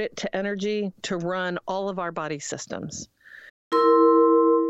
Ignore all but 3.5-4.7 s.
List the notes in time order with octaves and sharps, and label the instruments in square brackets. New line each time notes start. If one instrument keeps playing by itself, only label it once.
[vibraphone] E4 A#4 C6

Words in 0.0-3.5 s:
it to energy to run all of our body systems.